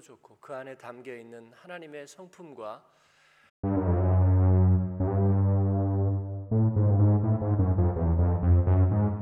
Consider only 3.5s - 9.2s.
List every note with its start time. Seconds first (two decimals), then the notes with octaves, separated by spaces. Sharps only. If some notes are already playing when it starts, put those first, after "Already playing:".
3.63 G2
3.76 F#2
3.87 F2
3.99 F#2
5.00 F#2
5.07 G2
6.51 A2
6.76 G#2
6.90 G2
6.99 G#2
7.23 A2
7.41 G#2
7.59 F#2
7.78 F2
7.96 E2
8.19 F2
8.43 F2
8.67 F#2
8.91 G#2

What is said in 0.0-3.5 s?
좋고 그 안에 담겨 있는 하나님의 성품과